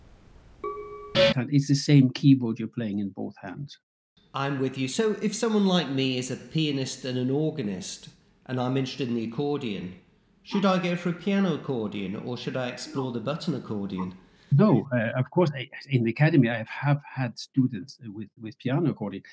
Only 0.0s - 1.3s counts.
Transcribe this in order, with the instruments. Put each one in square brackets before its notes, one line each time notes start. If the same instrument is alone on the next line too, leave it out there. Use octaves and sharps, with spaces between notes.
[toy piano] G#4
[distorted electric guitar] D#2 A3 [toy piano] C#5 D5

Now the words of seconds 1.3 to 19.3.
hand it's the same keyboard you're playing in both hands. I'm with you. So if someone like me is a pianist and an organist and i'm interested in the accordion should I go for a piano accordion or should I explore the button accordion? No, uh, of course, in the academy, I have, had students with, with piano accordion.